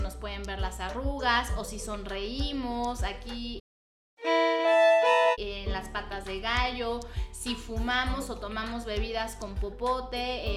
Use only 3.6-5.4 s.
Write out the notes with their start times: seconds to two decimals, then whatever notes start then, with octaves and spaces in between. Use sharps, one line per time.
4.20 E4 A#4
4.65 E5 A5
5.04 B4 A5 A#5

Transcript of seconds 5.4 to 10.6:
en las patas de gallo, si fumamos o tomamos bebidas con popote,